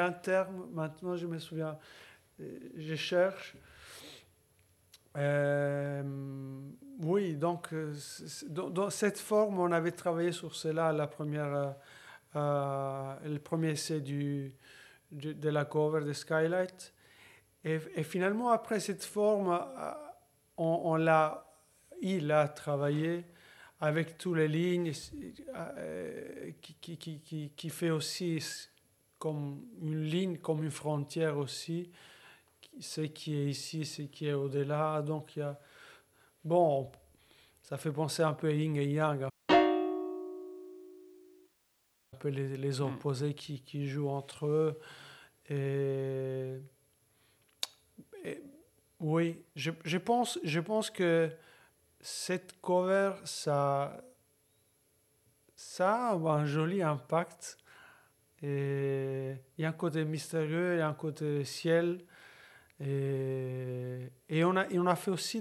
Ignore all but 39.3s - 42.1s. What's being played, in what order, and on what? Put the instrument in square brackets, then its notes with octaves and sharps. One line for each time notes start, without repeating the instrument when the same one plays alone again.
[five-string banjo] D#4 F#4 D5 F5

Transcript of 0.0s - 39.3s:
a un terme, maintenant je me souviens, je cherche. Euh, oui, donc dans, cette forme, on avait travaillé sur cela la première, euh, le premier essai du, de, la cover de Skylight. Et, finalement, après cette forme, euh, on, l'a, il a travaillé avec toutes les lignes euh, qui, qui, qui, qui, fait aussi comme une ligne, comme une frontière aussi, ce qui est ici, ce qui est au-delà. Donc, il y a, bon, ça fait penser un peu à Yin et Yang, un